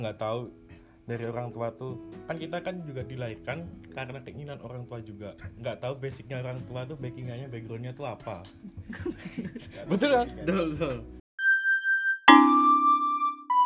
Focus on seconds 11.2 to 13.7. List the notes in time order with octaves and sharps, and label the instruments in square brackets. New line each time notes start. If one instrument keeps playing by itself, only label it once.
[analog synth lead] G6
[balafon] C4 D4 E4 [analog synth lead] D6
[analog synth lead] B5